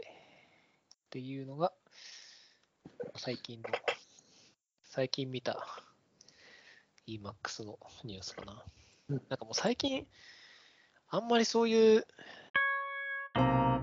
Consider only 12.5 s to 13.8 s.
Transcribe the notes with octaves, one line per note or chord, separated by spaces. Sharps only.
C#5
B1 C3 A#3 A#5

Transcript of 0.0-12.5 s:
っていうのが、最近の、最近見た EMAX のニュースかな。うんなんかもう最近、あんまりそういう